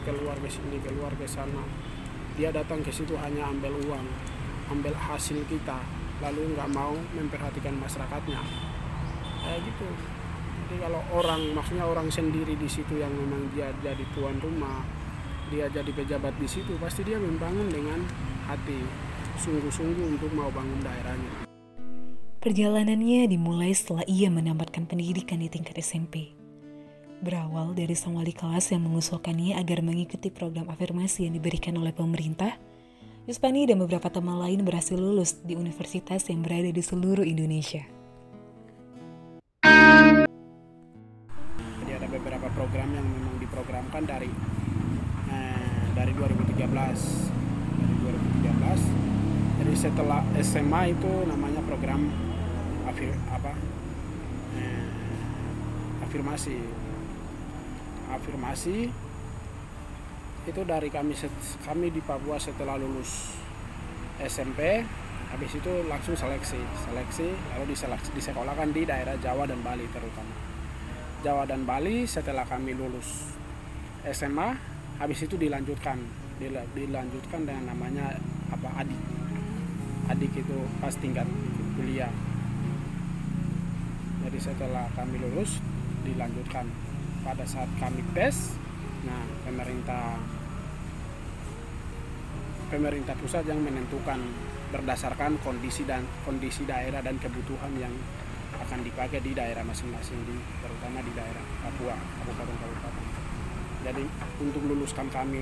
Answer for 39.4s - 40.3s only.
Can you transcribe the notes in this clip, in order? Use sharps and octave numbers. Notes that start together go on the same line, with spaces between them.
D2 D#4 G6